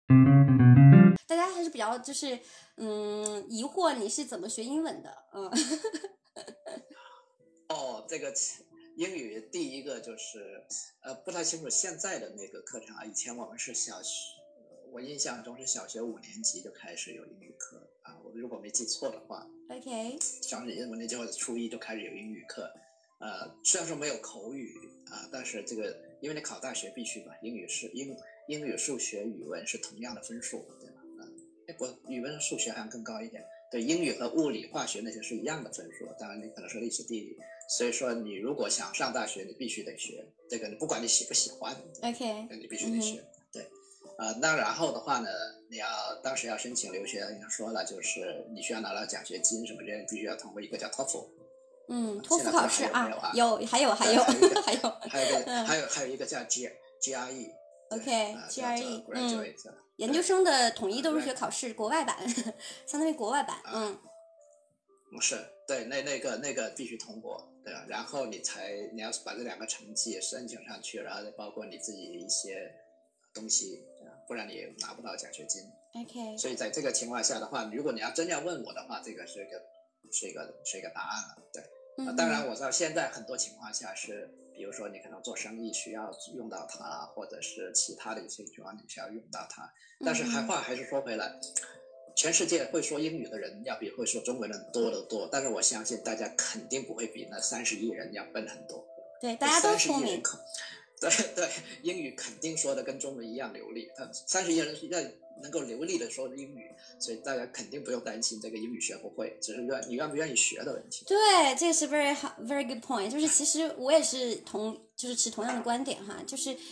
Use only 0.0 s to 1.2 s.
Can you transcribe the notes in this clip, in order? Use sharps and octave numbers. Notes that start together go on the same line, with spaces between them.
C3
C#3
C3
B2
C#3
F3 G3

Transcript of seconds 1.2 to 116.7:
大家还是比较就是嗯疑惑你是怎么学英文的嗯。哦，这个。英语第一个就是，呃，不太清楚现在的那个课程啊。以前我们是小学，我印象中是小学五年级就开始有英语课啊。我如果没记错的话，OK。小学五年级或者初一就开始有英语课，呃，虽然说没有口语啊，但是这个因为你考大学必须嘛，英语是英英语、数学、语文是同样的分数，对吧？嗯，哎，不，语文、数学好像更高一点。对，英语和物理、化学那些是一样的分数，当然你可能是历史、地理。所以说，你如果想上大学，你必须得学这个，你不管你喜不喜欢，OK，你必须得学。对，啊，那然后的话呢，你要当时要申请留学，已经说了，就是你需要拿到奖学金什么这些，必须要通过一个叫托福。嗯，托福考试啊，有，还有，还有，还有，还有个，还有还有一个叫 G GRE。OK，GRE，嗯，研究生的统一都是学考试，国外版，相当于国外版，嗯，不是，对，那那个那个必须通过，对吧？然后你才你要把这两个成绩申请上去，然后再包括你自己一些东西，不然你拿不到奖学金。OK，所以在这个情况下的话，如果你要真要问我的话，这个是一个 是一个是一个答案了，对。当然我知道现在很多情况下是，比如说你可能做生意需要用到它，或者是其他的一些情况你需要用到它。但是还话还是说回来，全世界会说英语的人要比会说中文人多得多。但是我相信大家肯定不会比那三十亿人要笨很多。对，大家都聪明。对对，英语肯定说的跟中文一样流利。他三十亿人要能够流利的说英语，所以大家肯定不用担心这个英语学不会，只是愿你愿不愿意学的问题。对，这个是 very 好 very good point。就是其实我也是同就是持同样的观点哈，就是